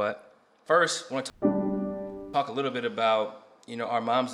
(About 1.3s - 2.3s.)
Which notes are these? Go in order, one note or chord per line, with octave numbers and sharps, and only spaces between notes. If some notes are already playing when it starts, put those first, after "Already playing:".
G3 D4 G4 D5